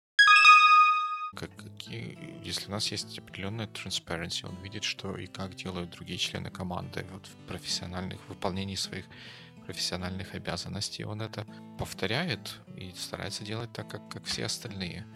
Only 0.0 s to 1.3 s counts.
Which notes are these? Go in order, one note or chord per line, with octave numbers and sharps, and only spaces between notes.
G#6
D#6
E7
D#6